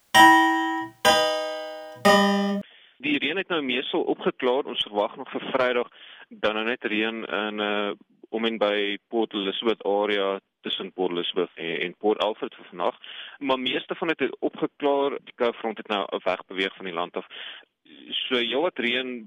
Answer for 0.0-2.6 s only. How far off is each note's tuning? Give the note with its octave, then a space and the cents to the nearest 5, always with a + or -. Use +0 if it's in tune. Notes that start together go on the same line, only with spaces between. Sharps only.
E4 -25 G5 -25 A#5 +0
D#4 +0 B4 +0 G5 +25
G3 +30 D#5 -15